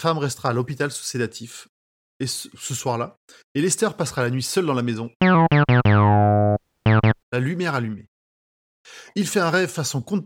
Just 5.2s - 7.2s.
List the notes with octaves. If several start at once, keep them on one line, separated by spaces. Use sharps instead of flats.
F#3
E3
D3
B2
G#2
A2
A2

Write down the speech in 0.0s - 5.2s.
femme, restera à l'hôpital sous sédatif. et ce, soir-là, et Lester passera la nuit seul dans la maison,